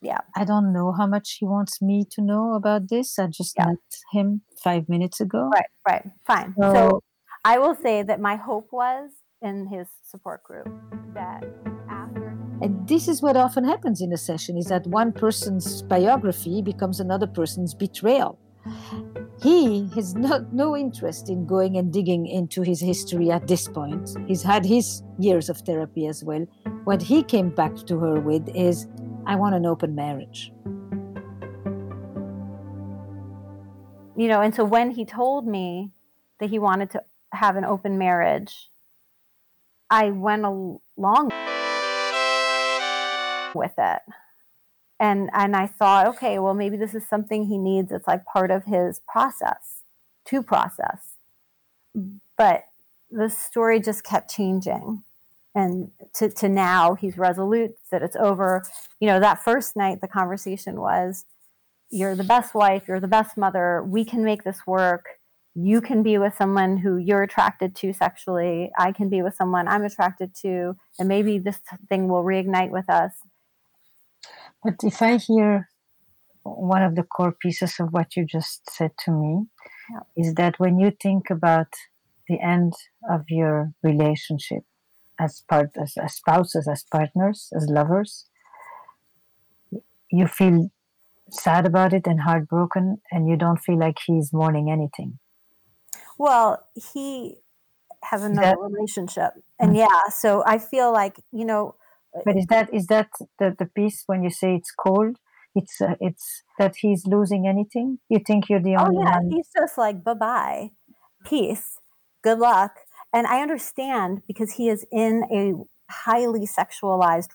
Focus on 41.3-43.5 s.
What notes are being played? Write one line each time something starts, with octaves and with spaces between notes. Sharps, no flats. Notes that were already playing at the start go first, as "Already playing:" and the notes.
Already playing: A3 C4 E4
B4 D5
C4 G4
C5 E5
C4 G4
D5 F#5
C4 F#4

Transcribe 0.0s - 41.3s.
yeah, I don't know how much he wants me to know about this. I just yeah. met him five minutes ago. Right, right, fine. So, so I will say that my hope was in his support group that after and this is what often happens in a session is that one person's biography becomes another person's betrayal he has not no interest in going and digging into his history at this point he's had his years of therapy as well what he came back to her with is i want an open marriage you know and so when he told me that he wanted to have an open marriage i went along